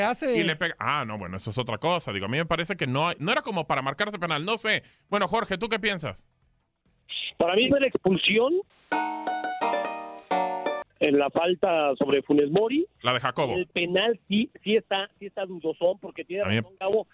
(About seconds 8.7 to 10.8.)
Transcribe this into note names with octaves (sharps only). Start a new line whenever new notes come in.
A3 D#4 F#5
F#5
F#5
G3 A#3 D#4 D#5
D5
D#5
F#3 A#3 D4
D5